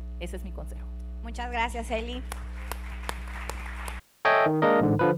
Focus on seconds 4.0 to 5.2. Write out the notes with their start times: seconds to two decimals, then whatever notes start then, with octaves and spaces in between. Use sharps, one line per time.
4.25 A4 C#5 D#5 E5 G5 G#5
4.46 D#3
4.62 G#3 A#3 D4 A#4 D#5
4.80 A1 G#2 D3
4.99 D3 F3 B4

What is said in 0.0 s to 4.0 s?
Ese es mi consejo. Muchas gracias, Eli.